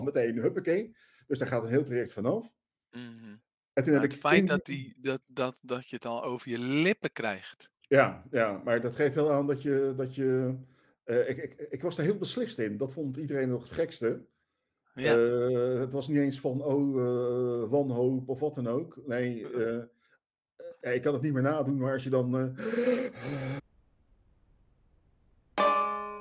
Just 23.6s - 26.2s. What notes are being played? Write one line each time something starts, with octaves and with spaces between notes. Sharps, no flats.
G#3 D5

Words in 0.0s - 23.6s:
meteen huppakee. Dus daar gaat een heel traject vanaf. Mm -hmm. en toen heb het ik feit dat, die, dat, dat, dat je het al over je lippen krijgt. Ja, ja, maar dat geeft wel aan dat je, dat je uh, ik, ik, ik, was er heel beslist in. Dat vond iedereen nog het gekste. Ja. Uh, het was niet eens van, oh, uh, wanhoop of wat dan ook. Nee, ik kan het niet meer nadoen, maar als je dan